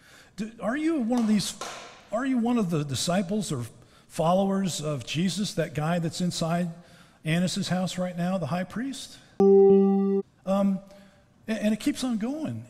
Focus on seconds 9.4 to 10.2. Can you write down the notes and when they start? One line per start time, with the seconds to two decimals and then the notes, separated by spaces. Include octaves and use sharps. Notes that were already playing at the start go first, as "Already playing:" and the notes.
Already playing: G3 G4
9.70 G3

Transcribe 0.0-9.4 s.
Do, are you one of these, are you one of the disciples or followers of Jesus, that guy that's inside Annas' house right now, the high priest?